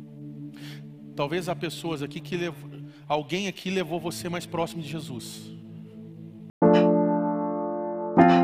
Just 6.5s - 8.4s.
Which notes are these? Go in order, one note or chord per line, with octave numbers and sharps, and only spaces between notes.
F3 A3 D4
F3 C4 F4